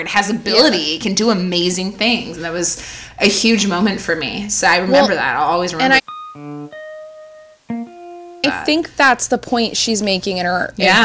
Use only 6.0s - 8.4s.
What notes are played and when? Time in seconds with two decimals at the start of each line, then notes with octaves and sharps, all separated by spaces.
6.08 D#6
6.35 D3
6.72 D#5
7.70 A#3
7.87 F4